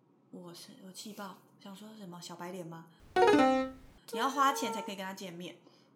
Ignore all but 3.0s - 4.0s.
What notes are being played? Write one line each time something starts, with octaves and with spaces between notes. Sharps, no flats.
F#4
A#4
G#4
D4
C4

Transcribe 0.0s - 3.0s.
我是我气爆，想说什么小白脸吗？